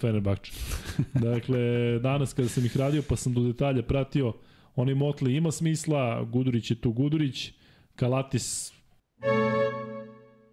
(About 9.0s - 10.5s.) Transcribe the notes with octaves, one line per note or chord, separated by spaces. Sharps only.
B2 A3 A4 C#5